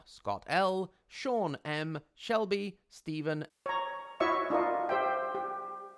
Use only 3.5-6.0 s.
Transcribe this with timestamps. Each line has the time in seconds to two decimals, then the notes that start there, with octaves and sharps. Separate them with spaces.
3.66 C#5 A#5
4.20 E4 F#4 C#5 D#5 E5 C#6
4.50 D4 F4 A#4 D#5
4.89 G4 C5 E5 G5
5.35 G4